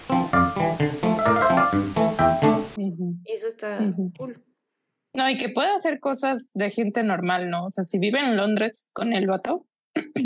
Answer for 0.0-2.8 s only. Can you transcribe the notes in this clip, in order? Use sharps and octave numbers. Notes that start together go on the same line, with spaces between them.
F3 C4
F2 D5 F5
E3 G3
D3
F3 A3
E5
A2 A#4 D5
F5
C5 E5
F3 C4
D5 F5
G2
E3 A3
E2 E5 G5
D3 A3 D4